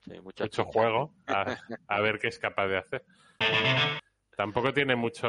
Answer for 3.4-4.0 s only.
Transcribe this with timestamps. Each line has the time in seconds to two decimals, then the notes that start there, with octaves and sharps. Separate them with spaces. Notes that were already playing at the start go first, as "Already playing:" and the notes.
3.41 A2
3.53 A2
3.65 C3
3.77 D3